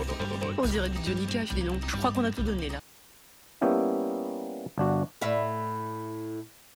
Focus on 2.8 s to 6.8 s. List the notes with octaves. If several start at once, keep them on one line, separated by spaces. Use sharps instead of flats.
G3 A#3 B3 C#4 E4 G5
G1 D4 F#4
A2 E5